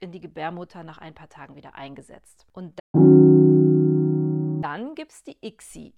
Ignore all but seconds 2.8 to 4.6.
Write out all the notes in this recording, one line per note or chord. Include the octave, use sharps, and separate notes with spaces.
D#3 F#3 C#4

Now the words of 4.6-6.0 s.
dann gibt es die ICSI,